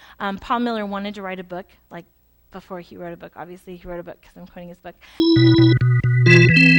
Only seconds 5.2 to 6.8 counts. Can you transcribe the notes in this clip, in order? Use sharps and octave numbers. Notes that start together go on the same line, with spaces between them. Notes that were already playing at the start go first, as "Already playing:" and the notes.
Already playing: E4
B2
B2
B2
B2
E3 F4
E3
C4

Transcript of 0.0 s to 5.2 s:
Um, Paul Miller wanted to write a book, like before he wrote a book. Obviously, he wrote a book because I'm quoting his book.